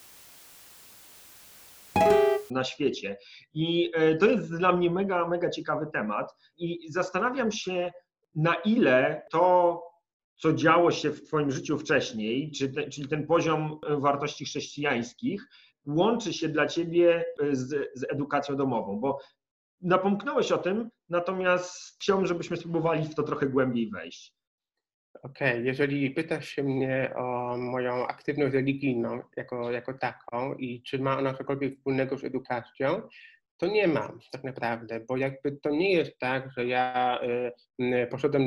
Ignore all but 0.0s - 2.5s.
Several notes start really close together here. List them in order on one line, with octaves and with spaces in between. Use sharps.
G#5 E5 G#4 G4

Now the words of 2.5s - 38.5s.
na świecie. I e, to jest dla mnie mega, mega ciekawy temat. I zastanawiam się, na ile to, co działo się w Twoim życiu wcześniej, czyli ten poziom e, wartości chrześcijańskich, łączy się dla Ciebie e, z, z edukacją domową, bo napomknąłeś o tym, natomiast chciałbym, żebyśmy spróbowali w to trochę głębiej wejść. Okej, okay. jeżeli pytasz się mnie o moją aktywność religijną jako, jako taką i czy ma ona cokolwiek wspólnego z edukacją, to nie mam tak naprawdę, bo jakby to nie jest tak, że ja y, poszedłem